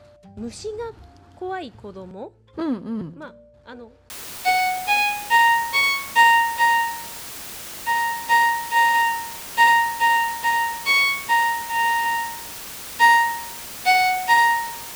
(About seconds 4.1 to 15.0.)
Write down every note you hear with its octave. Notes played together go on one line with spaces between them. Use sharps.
F#5
G#5
A#5
C#6
A#5
A#5
A#5
A#5
A#5
A#5
A#5
A#5
C#6
A#5
A#5
A#5
F#5
A#5